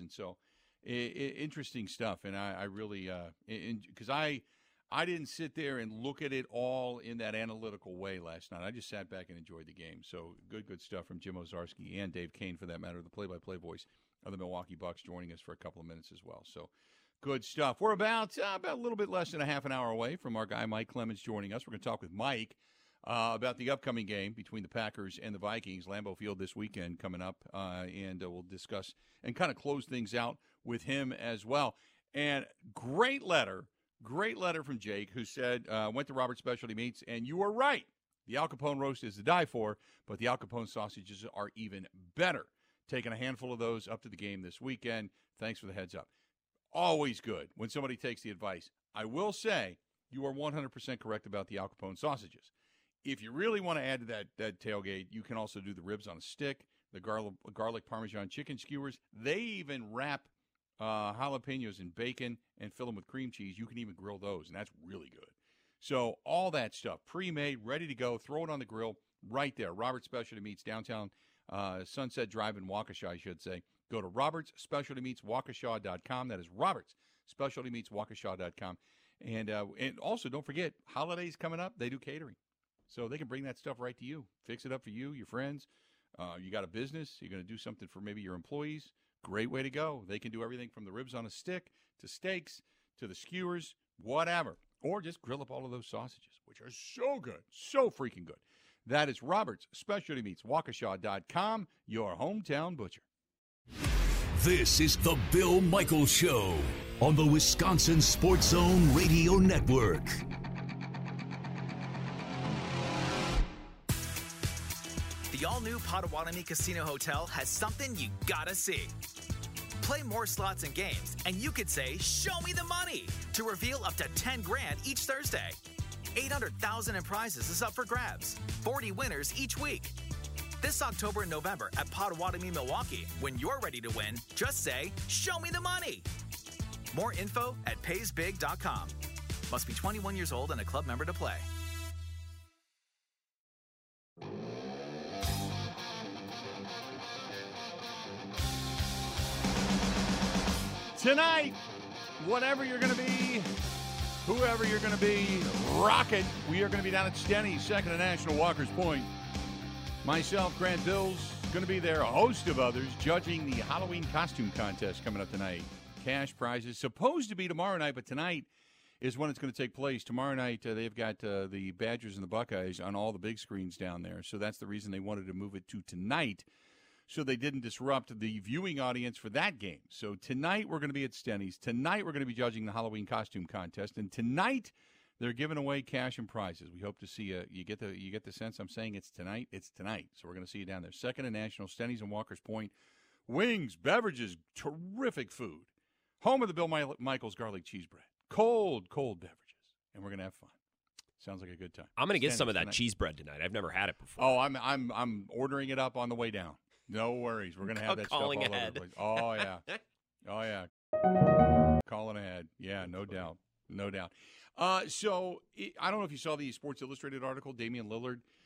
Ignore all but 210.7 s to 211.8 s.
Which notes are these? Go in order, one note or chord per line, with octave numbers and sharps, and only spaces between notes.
D#5
F#3 F#5
D#5
D#3
D#5
D#2 F#5
D#2